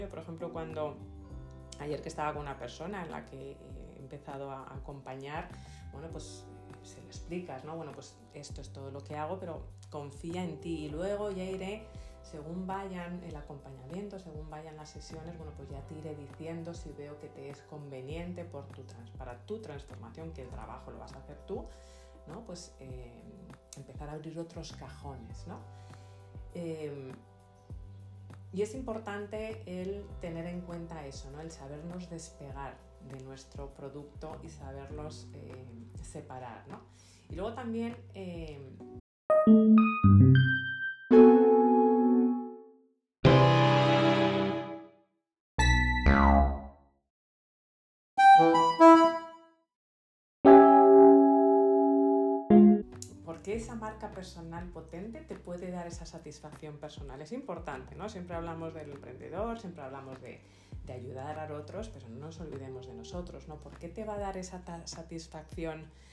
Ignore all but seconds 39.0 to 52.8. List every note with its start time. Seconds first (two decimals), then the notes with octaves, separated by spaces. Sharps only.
39.30 D#5
39.47 A3
39.78 D#6
40.04 G2
40.20 C3
40.35 G6
41.11 B3 C4 F#4 A4 G#5
43.25 G2 C3 E3 E4 G#4 D5 C6
45.58 B1 A5 B6
46.06 C#2
48.18 G5
48.38 E3
48.54 B5
48.80 E4
48.96 B5
50.45 C#4 G4 E5 G#5
52.50 G#3 F4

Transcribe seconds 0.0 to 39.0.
Yo, por ejemplo, cuando ayer que estaba con una persona en la que eh, empezado a acompañar, bueno, pues se lo explicas, ¿no? Bueno, pues esto es todo lo que hago, pero confía en ti y luego ya iré, según vayan el acompañamiento, según vayan las sesiones, bueno, pues ya te iré diciendo si veo que te es conveniente por tu para tu transformación, que el trabajo lo vas a hacer tú, ¿no? Pues eh, empezar a abrir otros cajones, ¿no? Em, y es importante el tener en cuenta eso, ¿no? el sabernos despegar de nuestro producto y saberlos eh, separar. ¿no? Y luego también, eh,